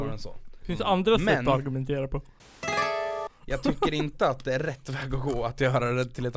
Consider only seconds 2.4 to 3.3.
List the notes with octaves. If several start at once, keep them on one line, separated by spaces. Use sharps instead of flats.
G#4 A4 D5 E5 G#5